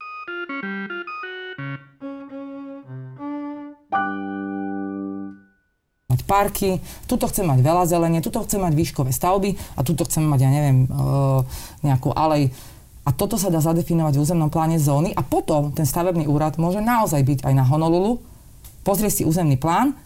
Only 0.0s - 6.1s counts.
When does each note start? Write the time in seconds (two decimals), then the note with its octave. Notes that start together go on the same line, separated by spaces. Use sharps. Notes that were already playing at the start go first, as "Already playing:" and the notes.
0.01 D#6
0.28 F4
0.49 C#4
0.63 G3
0.90 F4
1.07 D#6
1.23 F#4
1.58 C#3
2.01 C#4
2.30 C#4
2.86 C3
3.19 D4
3.92 G2 G5 D6 F#6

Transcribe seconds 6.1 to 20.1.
mať parky, tuto chceme mať veľa zelenie, tuto chceme mať výškové stavby a tuto chceme mať, ja neviem, e, nejakú alej a toto sa dá zadefinovať v územnom pláne zóny a potom ten stavebný úrad môže naozaj byť aj na Honolulu, pozrie si územný plán